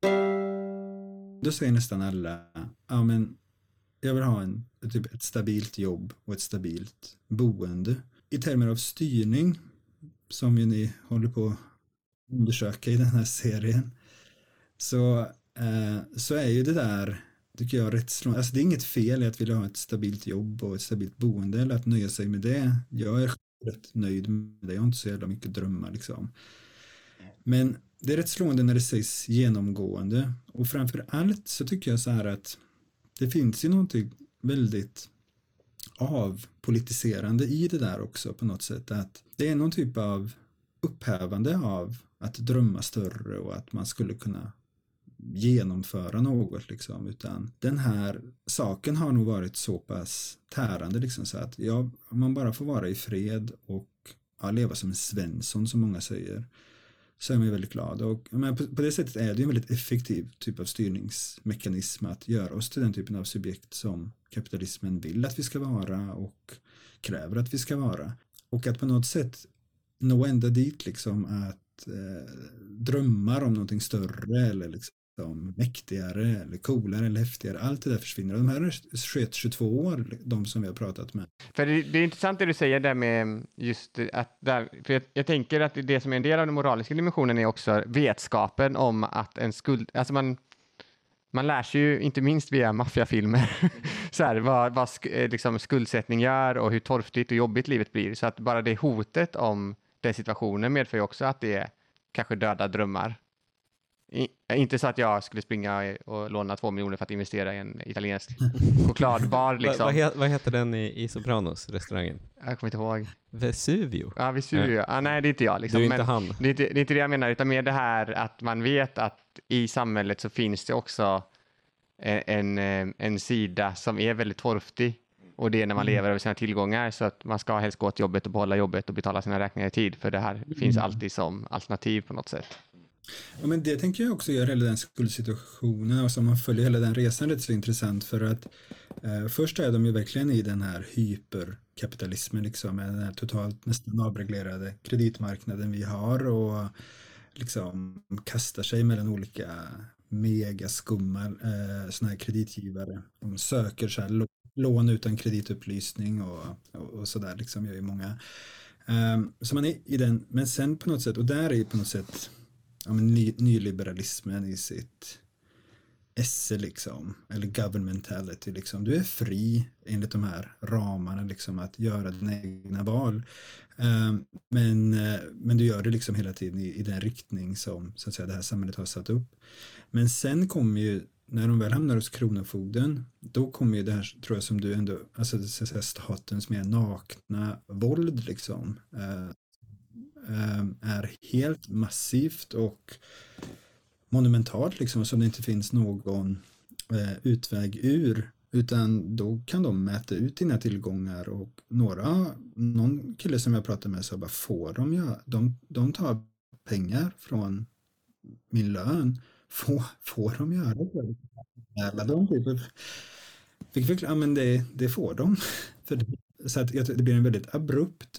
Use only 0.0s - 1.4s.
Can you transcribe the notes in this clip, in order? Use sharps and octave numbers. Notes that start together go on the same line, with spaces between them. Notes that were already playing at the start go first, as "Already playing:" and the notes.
G3 E5 F5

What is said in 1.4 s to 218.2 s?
då säger nästan alla, ja men jag vill ha en, typ ett stabilt jobb och ett stabilt boende. I termer av styrning, som ju ni håller på att undersöka i den här serien, så, eh, så är ju det där, tycker jag, rätt slående. Alltså det är inget fel i att vilja ha ett stabilt jobb och ett stabilt boende eller att nöja sig med det. Jag är rätt nöjd med det, jag har inte så jävla mycket drömmar liksom. Men det är rätt slående när det sägs genomgående och framför allt så tycker jag så här att det finns ju någonting väldigt avpolitiserande i det där också på något sätt. Att det är någon typ av upphävande av att drömma större och att man skulle kunna genomföra något liksom. Utan den här saken har nog varit så pass tärande liksom så att ja, om man bara får vara i fred och ja, leva som en Svensson som många säger så är man ju väldigt glad. Och, men på, på det sättet är det ju en väldigt effektiv typ av styrningsmekanism att göra oss till den typen av subjekt som kapitalismen vill att vi ska vara och kräver att vi ska vara. Och att på något sätt nå ända dit liksom att eh, drömmar om någonting större eller liksom mäktigare eller coolare eller häftigare, allt det där försvinner. Och de här är 21, 22 år, de som vi har pratat med. För det, det är intressant det du säger där med just att där, för jag, jag tänker att det som är en del av den moraliska dimensionen är också vetskapen om att en skuld, alltså man, man lär sig ju inte minst via maffiafilmer så här, vad, vad sk, eh, liksom skuldsättning gör och hur torftigt och jobbigt livet blir. Så att bara det hotet om den situationen medför ju också att det är kanske döda drömmar. I, inte så att jag skulle springa och låna två miljoner för att investera i en italiensk chokladbar Va, liksom. vad, vad heter den i, i Sopranos, restaurangen? Jag kommer inte ihåg. Vesuvio? Ja, Vesuvio. Ja, nej, det är inte jag. Liksom. Du är inte Men han. Det är inte, det är inte det jag menar, utan mer det här att man vet att i samhället så finns det också en, en, en sida som är väldigt torftig. Och det är när man Mm. lever över sina tillgångar så att man ska helst gå till jobbet och behålla jobbet och betala sina räkningar i tid. För det här finns Mm. alltid som alternativ på något sätt. Ja, men det tänker jag också göra hela den skuldsituationen, alltså om man följer hela den resan rätt så intressant för att eh, först är de ju verkligen i den här hyperkapitalismen liksom, med den här totalt nästan avreglerade kreditmarknaden vi har och liksom kastar sig mellan olika megaskumma eh, såna här kreditgivare. De söker så här lån utan kreditupplysning och, och, och sådär liksom gör ju många. Eh, så man är i den, men sen på något sätt, och där är ju på något sätt ja, men ny, nyliberalismen i sitt esse liksom, eller governmentality liksom. Du är fri enligt de här ramarna liksom att göra dina egna val. Ehm, men, eh, men du gör det liksom hela tiden i, i den riktning som så att säga det här samhället har satt upp. Men sen kommer ju när de väl hamnar hos Kronofogden, då kommer ju det här, tror jag, som du ändå, alltså så att säga, statens mer nakna våld liksom, ehm, Ehm, är helt massivt och monumentalt liksom, som det inte finns någon eh, utväg ur. Utan då kan de mäta ut dina tillgångar och några, någon kille som jag pratade med sa bara får de göra, de, de tar pengar från min lön Får, får de göra det? De typ. Fick förklara, ja men det, det får de. För det, så att det blir en väldigt abrupt,